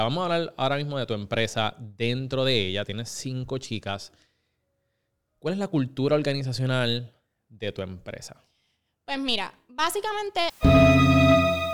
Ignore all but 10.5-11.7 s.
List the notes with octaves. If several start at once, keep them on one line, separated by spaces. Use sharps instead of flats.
F2 C#3 E5 D#6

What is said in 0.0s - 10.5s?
Vamos a hablar ahora mismo de tu empresa. Dentro de ella tienes cinco chicas. ¿Cuál es la cultura organizacional de tu empresa? Pues mira, básicamente